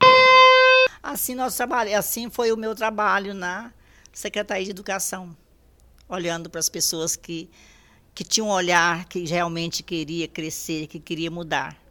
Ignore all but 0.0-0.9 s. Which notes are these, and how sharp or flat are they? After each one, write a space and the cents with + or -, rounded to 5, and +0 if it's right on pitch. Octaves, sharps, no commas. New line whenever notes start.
C5 -25